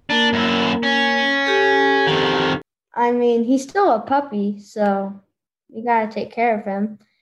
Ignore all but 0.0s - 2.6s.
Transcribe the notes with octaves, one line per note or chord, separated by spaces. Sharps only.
A#3 D4 A#4
F#2 E4
C#4
G4 A4
F2 D#3